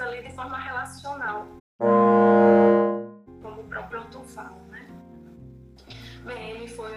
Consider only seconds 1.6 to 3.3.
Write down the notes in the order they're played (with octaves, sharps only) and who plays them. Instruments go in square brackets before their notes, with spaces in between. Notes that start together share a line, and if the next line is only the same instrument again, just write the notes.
[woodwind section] A#2 G#3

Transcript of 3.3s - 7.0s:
como o próprio autor fala? Bem, ele foi